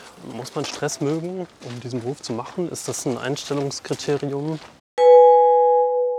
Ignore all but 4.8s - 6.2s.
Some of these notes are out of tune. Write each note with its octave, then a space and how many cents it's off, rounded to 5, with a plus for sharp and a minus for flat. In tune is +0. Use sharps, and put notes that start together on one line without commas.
B4 +0 G#5 +0